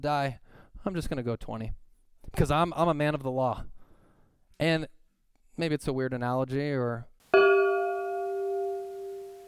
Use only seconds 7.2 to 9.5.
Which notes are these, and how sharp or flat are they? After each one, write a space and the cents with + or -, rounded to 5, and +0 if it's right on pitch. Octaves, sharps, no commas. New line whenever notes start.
G4 +0 F5 +0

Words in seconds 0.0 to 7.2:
die. I'm just gonna go 20 because I'm I'm a man of the law. And maybe it's a weird analogy or